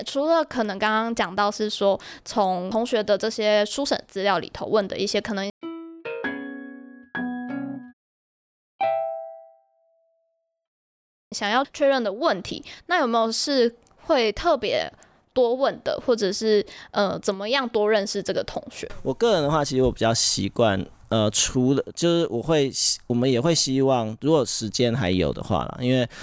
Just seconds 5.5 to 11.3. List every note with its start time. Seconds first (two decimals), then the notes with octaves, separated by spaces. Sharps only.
5.63 E4
6.05 A#4 C5 D#5
6.24 B3 C#4 G#4 G#6
7.15 B3 G#6
7.49 C2 C#4
8.81 E5 G5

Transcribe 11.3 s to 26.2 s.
想要确认的问题，那有没有是会特别多问的，或者是呃怎么样多认识这个同学？我个人的话，其实我比较习惯，呃，除了就是我会，我们也会希望，如果时间还有的话啦，因为